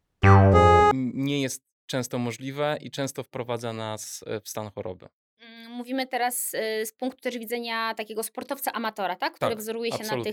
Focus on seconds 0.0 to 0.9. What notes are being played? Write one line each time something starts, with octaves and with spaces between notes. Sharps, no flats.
G2 G4
F2 G#4